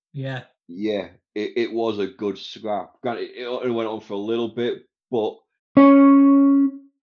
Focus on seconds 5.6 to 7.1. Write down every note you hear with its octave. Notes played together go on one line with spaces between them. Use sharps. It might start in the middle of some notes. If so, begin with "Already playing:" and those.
C#4 C#5